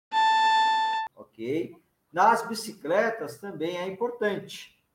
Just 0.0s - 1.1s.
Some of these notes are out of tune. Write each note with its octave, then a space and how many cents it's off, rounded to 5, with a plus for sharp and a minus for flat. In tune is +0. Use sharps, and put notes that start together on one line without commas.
A5 +5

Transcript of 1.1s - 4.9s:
ok? Nas bicicletas também é importante,